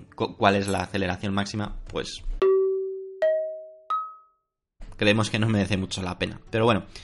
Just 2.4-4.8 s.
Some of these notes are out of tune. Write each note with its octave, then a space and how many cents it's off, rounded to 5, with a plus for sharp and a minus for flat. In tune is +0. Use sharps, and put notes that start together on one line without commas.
G4 -40
D#5 +25
D#6 +40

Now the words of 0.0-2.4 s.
cuál es la aceleración máxima, pues